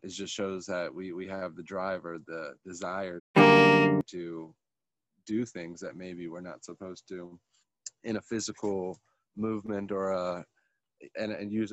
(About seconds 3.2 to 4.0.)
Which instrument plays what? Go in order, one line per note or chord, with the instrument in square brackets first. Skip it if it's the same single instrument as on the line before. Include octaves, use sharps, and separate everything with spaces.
[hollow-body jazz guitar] F#2 D3 G3 [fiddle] A#3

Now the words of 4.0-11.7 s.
to do things that maybe we're not supposed to in a physical movement or a and, and use